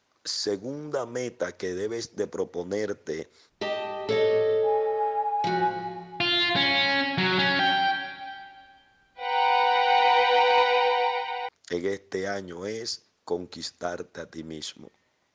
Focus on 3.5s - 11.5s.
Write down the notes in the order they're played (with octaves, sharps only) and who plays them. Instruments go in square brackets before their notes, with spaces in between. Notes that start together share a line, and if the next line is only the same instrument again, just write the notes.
[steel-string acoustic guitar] G4 D#5 A5
A4 C#5 D#5
[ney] G#5
[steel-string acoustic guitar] F3 F#4
[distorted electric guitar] F4
C#4
F#3
C#4
G5
[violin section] B4 F#5 G5 A#5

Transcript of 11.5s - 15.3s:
en este año es conquistarte a ti mismo.